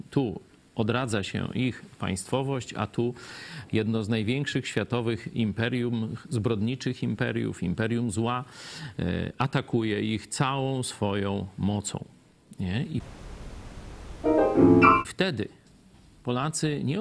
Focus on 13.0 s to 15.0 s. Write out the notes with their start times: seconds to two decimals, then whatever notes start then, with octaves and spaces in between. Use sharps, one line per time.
14.24 D#4 E4 A#4
14.38 G#4 C5 G5
14.55 F2 A2 E3 F3 C4 C#4
14.82 C6 C#6 E6 F6 D7 E7